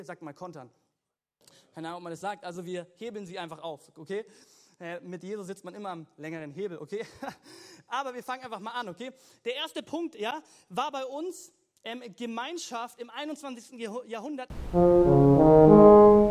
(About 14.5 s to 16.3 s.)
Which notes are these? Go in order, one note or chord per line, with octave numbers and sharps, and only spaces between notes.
F3
C#3
D#3
G#3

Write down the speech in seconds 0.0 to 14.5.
Sagt mal kontern. Keine Ahnung, ob man das sagt. Also wir hebeln sie einfach auf, okay? Äh, mit Jesus sitzt man immer am längeren Hebel, okay? Aber wir fangen einfach mal an, okay? Der erste Punkt, ja, war bei uns ähm, Gemeinschaft im 21. Jahrhundert.